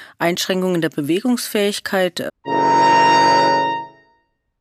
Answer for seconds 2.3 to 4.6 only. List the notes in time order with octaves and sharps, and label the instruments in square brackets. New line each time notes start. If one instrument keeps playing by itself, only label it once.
[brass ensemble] F#1 A2 C#3 E3 A#5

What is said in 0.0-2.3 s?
Einschränkung in der Bewegungsfähigkeit.